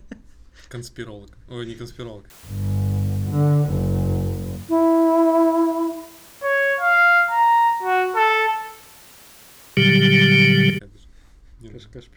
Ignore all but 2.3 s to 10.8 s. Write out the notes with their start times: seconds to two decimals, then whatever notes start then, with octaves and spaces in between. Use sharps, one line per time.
2.46 G1
3.30 D3
3.69 F#1
4.69 E4
6.43 C#5
6.81 F5
7.31 A#5
7.83 F#4
8.16 A4
9.77 A#2 D3 F#3 G3 G4